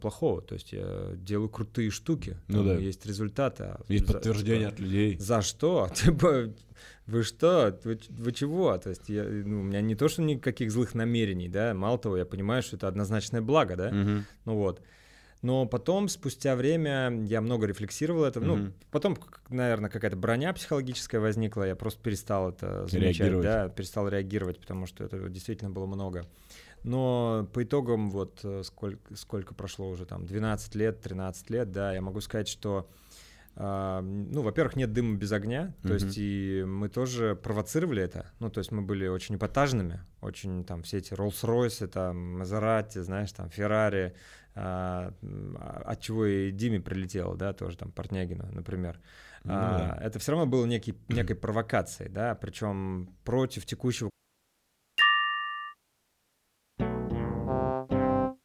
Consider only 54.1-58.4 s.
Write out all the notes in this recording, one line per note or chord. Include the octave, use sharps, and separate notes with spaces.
D6 A6 A#6 F7
B1 F#3 A3
C#2 G2 A#2
C3
G#1 G2 C3 C4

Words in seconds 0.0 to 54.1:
плохого, то есть я делаю крутые штуки, Ну да. есть результаты. а Есть за- подтверждение типа, от людей. За что? Типа, вы что? Вы, вы чего? То есть я, ну, у меня не то, что никаких злых намерений, да, мало того, я понимаю, что это однозначное благо, да, Мгм. ну вот. Но потом, спустя время, я много рефлексировал это. Ну, Мгм. потом, наверное, какая-то броня психологическая возникла, я просто перестал это замечать, да, перестал реагировать, потому что это действительно было много. Но по итогам, вот э, сколько, сколько прошло уже, там, 12 лет, 13 лет, да, я могу сказать, что ну, во-первых, нет дыма без огня, то Мгм. есть и мы тоже провоцировали это, ну, то есть мы были очень эпатажными, очень там все эти Rolls-Royce, там, Мазерати, знаешь, там, Феррари, а, а, от чего и Диме прилетело, да, тоже там, Портнягину, например. Ну А, да. Это все равно было некий, некой провокацией, да, причем против текущего